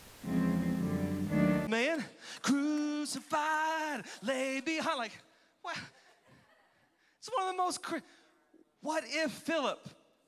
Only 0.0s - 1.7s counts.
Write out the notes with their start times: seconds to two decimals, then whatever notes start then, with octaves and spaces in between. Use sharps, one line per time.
0.25 E2 C#3 F3 G#3 C4
0.77 F#2 D3 G3
1.29 D#2 D#3 F#3 A3 D4